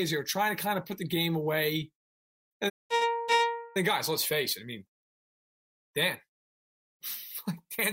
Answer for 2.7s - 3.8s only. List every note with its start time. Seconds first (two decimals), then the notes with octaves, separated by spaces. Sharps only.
2.91 A#4
3.29 A#4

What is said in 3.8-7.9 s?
then, guys, let's face it. I mean, Dan, Dan